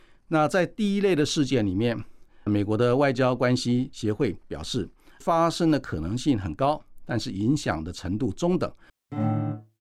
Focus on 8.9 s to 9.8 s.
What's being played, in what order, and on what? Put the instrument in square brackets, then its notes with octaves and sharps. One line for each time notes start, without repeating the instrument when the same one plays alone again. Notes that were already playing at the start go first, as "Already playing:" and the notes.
[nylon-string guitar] D3
A2
D#3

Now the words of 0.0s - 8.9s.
那在第一类的事件里面，美国的外交关系协会表示，发生的可能性很高，但是影响的程度中等。